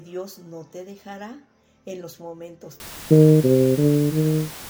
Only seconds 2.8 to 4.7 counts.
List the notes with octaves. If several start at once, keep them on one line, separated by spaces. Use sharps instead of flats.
D#3
C3
D3
D#3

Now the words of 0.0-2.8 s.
Dios no te dejará en los momentos